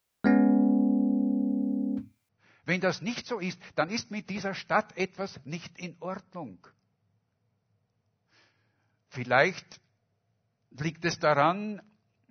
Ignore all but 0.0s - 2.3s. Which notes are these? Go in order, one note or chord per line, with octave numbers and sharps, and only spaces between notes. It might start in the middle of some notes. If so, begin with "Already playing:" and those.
G#3 B3 C#4